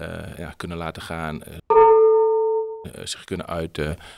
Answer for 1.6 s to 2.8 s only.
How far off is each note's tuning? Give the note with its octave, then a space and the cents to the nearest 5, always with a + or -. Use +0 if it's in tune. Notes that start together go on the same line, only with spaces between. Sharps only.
A4 +0 A#5 -35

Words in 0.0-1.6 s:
ja, kunnen laten gaan,